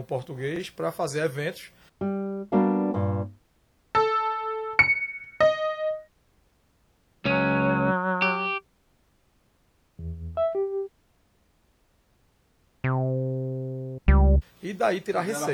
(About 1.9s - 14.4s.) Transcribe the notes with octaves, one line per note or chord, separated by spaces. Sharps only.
G3
G3 A#3 B3 D4 F#4 F5
G2 A#2
A4
C#7
D#5
C#2 F#3 C#4
G4
E2
E5
G4
C3
C#2 G3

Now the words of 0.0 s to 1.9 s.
o português, para fazer eventos